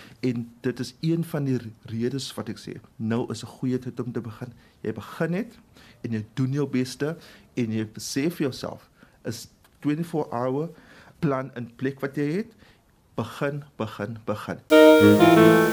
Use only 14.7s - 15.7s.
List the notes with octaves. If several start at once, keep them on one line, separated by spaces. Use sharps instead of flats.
D#4 A#4
G#2
E3 F4
A3